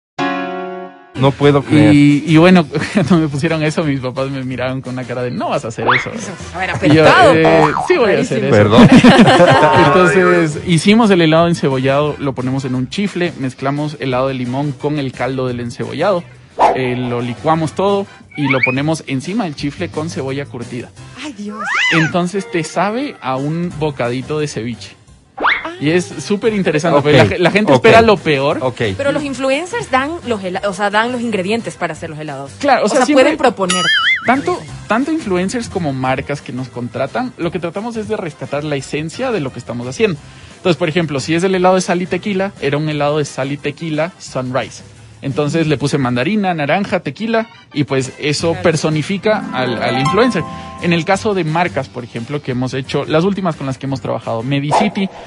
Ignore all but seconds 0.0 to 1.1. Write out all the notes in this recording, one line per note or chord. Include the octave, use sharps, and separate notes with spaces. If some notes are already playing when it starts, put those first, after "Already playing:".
F#3 C#4 F4 F#4